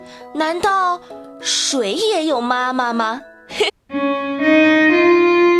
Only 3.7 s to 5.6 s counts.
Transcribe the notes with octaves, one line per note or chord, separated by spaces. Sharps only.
C#4
D#4
F4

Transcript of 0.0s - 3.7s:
难道水也有妈妈吗？